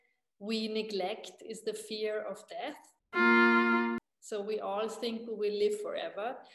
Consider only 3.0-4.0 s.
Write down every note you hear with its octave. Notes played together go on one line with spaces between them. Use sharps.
A#3 F4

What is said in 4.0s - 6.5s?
So we all think we will live forever.